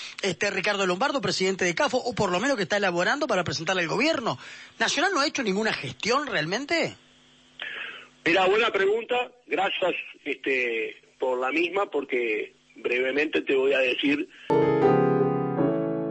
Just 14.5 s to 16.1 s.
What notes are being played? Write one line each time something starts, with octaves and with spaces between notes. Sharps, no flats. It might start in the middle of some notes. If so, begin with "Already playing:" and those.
Already playing: C#3 E3 G#3 A4 A#4 D5
G#4
C#3 F3 G#3 B3 G4
G4
E3 A3 C#4 C#5